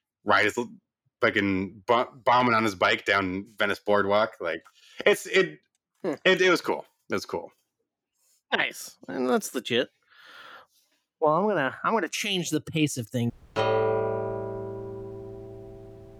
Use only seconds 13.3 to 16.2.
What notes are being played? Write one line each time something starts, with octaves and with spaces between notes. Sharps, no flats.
A2 G3 D#5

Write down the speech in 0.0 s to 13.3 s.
ride his fucking bo- bombing on his bike down Venice Boardwalk. Like it's it Hmm. it, it was cool. It was cool. Nice. And that's legit. Well, I'm gonna I'm gonna change the pace of things.